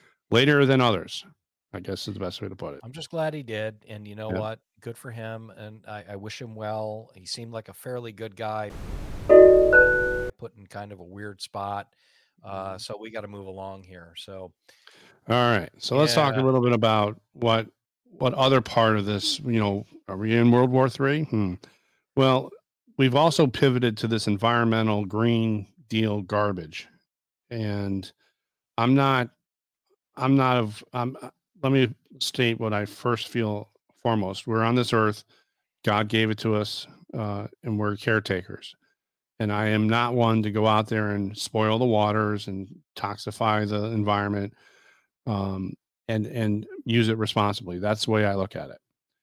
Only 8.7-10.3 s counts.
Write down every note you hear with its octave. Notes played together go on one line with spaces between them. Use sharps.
E4 F#4 A4 D5 D#5
B4 D5 A5 F#6